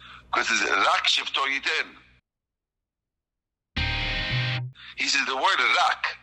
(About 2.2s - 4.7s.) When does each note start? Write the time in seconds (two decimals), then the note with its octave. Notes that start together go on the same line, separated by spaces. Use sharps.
3.77 D1 C4 D4 D#4
4.30 B2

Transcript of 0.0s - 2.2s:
Because it's rak shifto yiten.